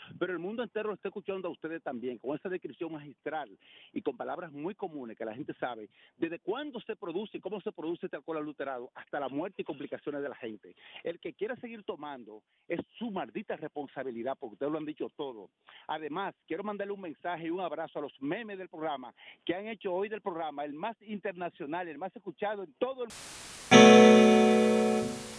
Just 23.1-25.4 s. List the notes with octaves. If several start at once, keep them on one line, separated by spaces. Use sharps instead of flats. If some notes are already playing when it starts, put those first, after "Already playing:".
B2 F#3 A3 B3